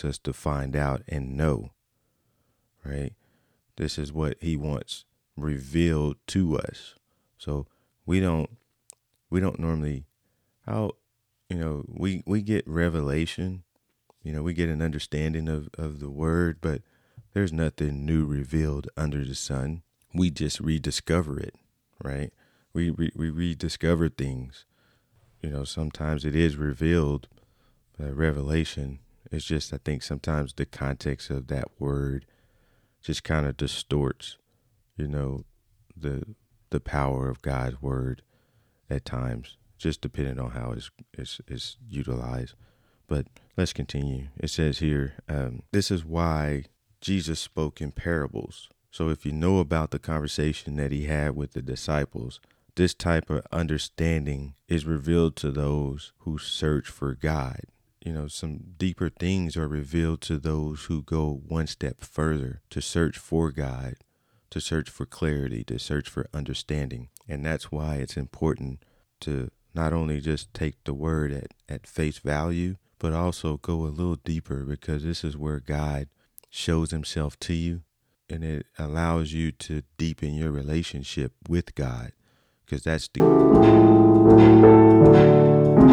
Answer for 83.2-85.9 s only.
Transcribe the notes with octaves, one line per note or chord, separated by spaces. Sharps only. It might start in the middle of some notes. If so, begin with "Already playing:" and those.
Already playing: C#3 E3 G#3 F#4 G4 A4
A2 F3 G#3
A2 F#3 A3
A4
D3 F#3 A3
C3 F3 G#3